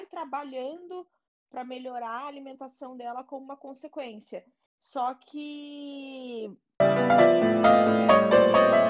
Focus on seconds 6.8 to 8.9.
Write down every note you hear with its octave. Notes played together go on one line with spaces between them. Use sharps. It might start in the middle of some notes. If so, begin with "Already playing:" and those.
Already playing: C#3 E3 G3 D5 E5
B3
F5
F3 D5 E5
A2
A3 D#5 F5
A2
G3 C#5 D#5
A#2 C5 D5
C4 C#5 D#5
E5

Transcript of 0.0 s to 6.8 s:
trabalhando para melhorar a alimentação dela como uma consequência. Só que